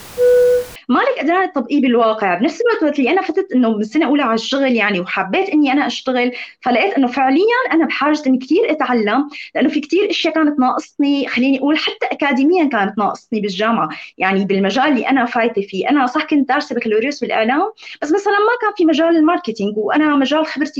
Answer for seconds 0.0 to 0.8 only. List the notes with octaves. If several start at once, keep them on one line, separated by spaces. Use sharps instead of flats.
B4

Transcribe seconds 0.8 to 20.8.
مالك قدرانه تطبقيه بالواقع. بنفس الوقت وقت اللي أنا فتت إنه من سنة أولى على الشغل يعني وحبيت إني أنا أشتغل. فلقيت إنه فعليا أنا بحاجة إني كثير أتعلم لأنه في كثير أشياء كانت ناقصني. خليني أقول حتى اكاديميا كانت ناقصني بالجامعة. يعني بالمجال اللي أنا فايتة فيه. أنا صح كنت دارسة بكالوريوس بالإعلام بس مثلا ما كان في مجال الماركتينج وأنا مجال خبرتي